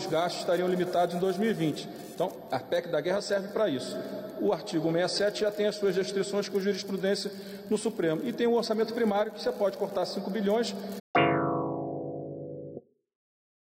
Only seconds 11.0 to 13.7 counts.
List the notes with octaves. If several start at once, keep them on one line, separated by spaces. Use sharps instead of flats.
G1 C#3 E3 A3 F5